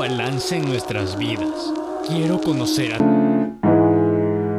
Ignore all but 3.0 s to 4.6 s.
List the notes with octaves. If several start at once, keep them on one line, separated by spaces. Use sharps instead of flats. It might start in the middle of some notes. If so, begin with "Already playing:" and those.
Already playing: C#3 F3 A3 D4 F4
G#2 E3 G#3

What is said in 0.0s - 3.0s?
balance en nuestras vidas. Quiero conocer a